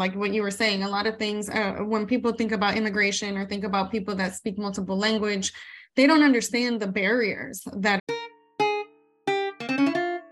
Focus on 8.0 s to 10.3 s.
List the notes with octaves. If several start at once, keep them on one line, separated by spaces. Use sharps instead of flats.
A#4
G#4
G4
A#3
C4
C#4
E4
F4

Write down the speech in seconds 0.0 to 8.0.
like what you were saying. A lot of things uh, when people think about immigration or think about people that speak multiple language they don't understand the barriers that